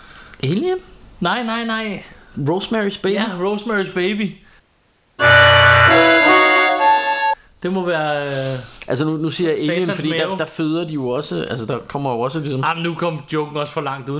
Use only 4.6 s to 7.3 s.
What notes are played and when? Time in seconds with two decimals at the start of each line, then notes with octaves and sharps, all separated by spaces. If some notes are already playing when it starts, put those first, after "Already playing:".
5.21 F#2 B2 D5 F#6
5.89 E4 B4 C#5 F5
6.22 D#4 F#4
6.79 C#5 A5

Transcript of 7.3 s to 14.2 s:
Det må være... Øh... Altså nu, nu siger jeg Alien, fordi der, mave. der føder de jo også, altså der kommer jo også ligesom... Ah, men nu kom joken også for langt ud.